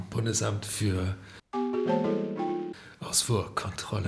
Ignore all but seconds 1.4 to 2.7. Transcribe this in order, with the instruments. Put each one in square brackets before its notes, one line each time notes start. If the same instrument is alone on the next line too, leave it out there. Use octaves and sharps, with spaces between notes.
[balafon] B3 G4 G#5 D6
F#4 G#4
E3 G#3 A#3 C5 C#5 A5
G3 E4 G#4 A4 C#5 D#5
D#4 F4 G5
F4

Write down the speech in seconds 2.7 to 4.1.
Ausfuhrkontrolle.